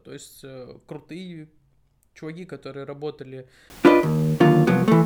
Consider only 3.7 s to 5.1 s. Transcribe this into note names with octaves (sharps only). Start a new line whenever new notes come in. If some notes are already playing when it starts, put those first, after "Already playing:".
D4 F4 B4 D5 D#5
D#2
D#2 D3 F#3 F4
C2 F3 F#3 B3
E3 A3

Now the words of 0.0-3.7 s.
То есть э, крутые чуваки, которые работали